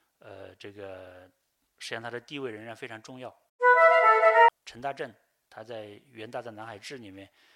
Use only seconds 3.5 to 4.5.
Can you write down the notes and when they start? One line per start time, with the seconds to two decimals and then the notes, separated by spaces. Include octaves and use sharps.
3.60 B4
3.76 E5
3.89 F5
4.02 A4
4.20 E5
4.32 A#4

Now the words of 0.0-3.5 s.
呃这个实际上它的地位仍然非常重要。